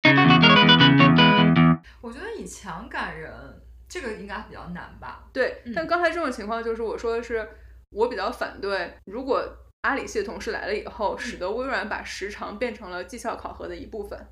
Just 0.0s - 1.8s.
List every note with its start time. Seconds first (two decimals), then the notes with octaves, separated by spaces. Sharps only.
0.05 C#3 D#4
0.17 F#4
0.25 E2
0.30 F#4
0.43 G#3 A#4
0.49 C#5
0.56 B4
0.62 E2
0.69 B4
0.80 C#3 B4
0.99 E2 C#5
1.18 G#3 B4
1.38 E2
1.56 E2